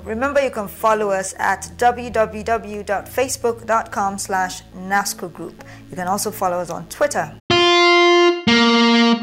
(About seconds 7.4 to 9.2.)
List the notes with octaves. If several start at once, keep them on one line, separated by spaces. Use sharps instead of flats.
F4
A#3